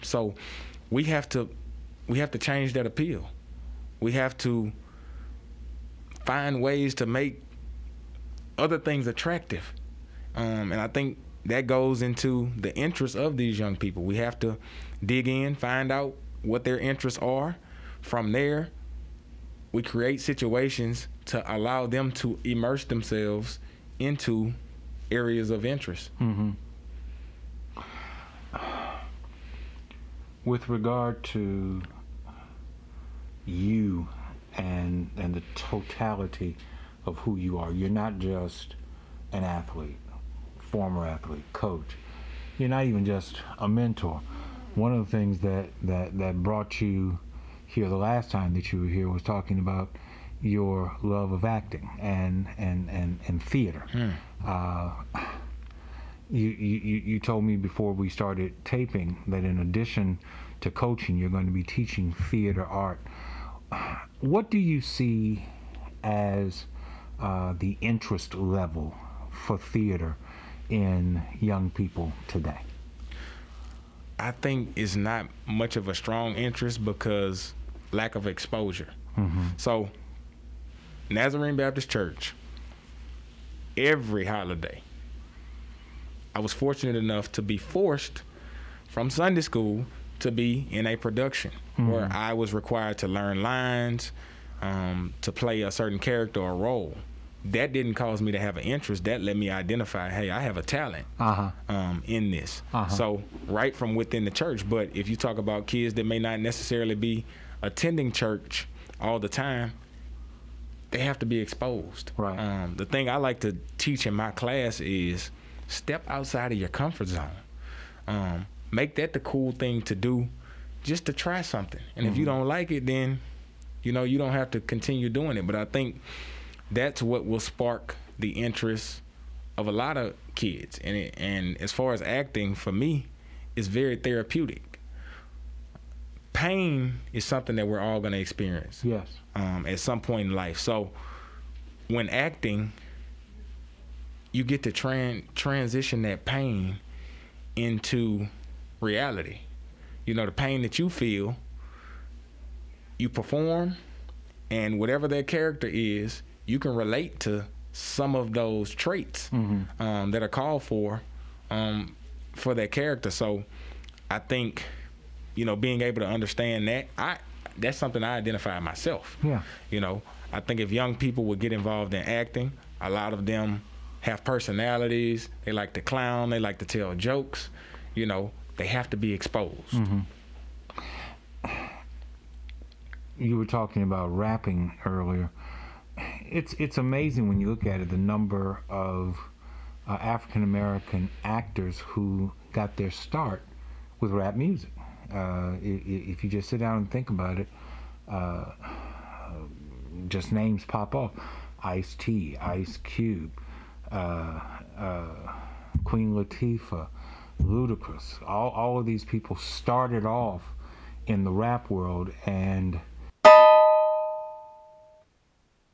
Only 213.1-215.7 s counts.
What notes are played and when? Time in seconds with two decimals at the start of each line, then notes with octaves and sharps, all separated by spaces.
213.25 D#5 A5 B5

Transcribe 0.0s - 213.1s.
So we have to we have to change that appeal. We have to find ways to make other things attractive. Um, and I think that goes into the interests of these young people. We have to dig in, find out what their interests are. From there, we create situations to allow them to immerse themselves into areas of interest. Mm-hmm. With regard to you and and the totality of who you are, you're not just an athlete former athlete, coach. You're not even just a mentor. One of the things that, that, that brought you here the last time that you were here was talking about your love of acting and and and, and theater. Hmm. Uh, you, you you told me before we started taping that in addition to coaching, you're going to be teaching theater art. What do you see as uh, the interest level for theater in young people today? I think it's not much of a strong interest because lack of exposure. Mm-hmm. So, Nazarene Baptist Church, every holiday, I was fortunate enough to be forced from Sunday school to be in a production mm-hmm. where I was required to learn lines, um, to play a certain character or role. That didn't cause me to have an interest. That let me identify, hey, I have a talent Uh-huh. um, in this. Uh-huh. So right from within the church. But if you talk about kids that may not necessarily be attending church all the time, they have to be exposed. Right. Um, the thing I like to teach in my class is step outside of your comfort zone. Um, make that the cool thing to do, just to try something. And if you Mm-hmm. don't like it, then you know you don't have to continue doing it. But I think that's what will spark the interest of a lot of kids. And it, and as far as acting, for me, it's very therapeutic. Pain is something that we're all going to experience Yes. um, at some point in life. So when acting, you get to tran- transition that pain into reality. You know, the pain that you feel, you perform, and whatever that character is, you can relate to some of those traits um, that are called for um, for that character. So I think, you know, being able to understand that, I that's something I identify myself. Yeah. You know, I think if young people would get involved in acting, a lot of them have personalities. They like to clown. They like to tell jokes. You know, they have to be exposed. you were talking about rapping earlier. It's it's amazing when you look at it the number of uh, African American actors who got their start with rap music. Uh, if you just sit down and think about it, uh, just names pop up: Ice T, Ice Cube, uh, uh, Queen Latifah, Ludacris. All all of these people started off in the rap world and